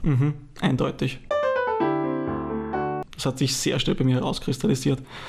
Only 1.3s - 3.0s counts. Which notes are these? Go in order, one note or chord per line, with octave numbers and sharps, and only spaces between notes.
D5
C5
B4
A4
D3 E4 G4
C4
D2
A3
D3 F#4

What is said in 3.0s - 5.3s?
Das hat sich sehr schnell bei mir herauskristallisiert.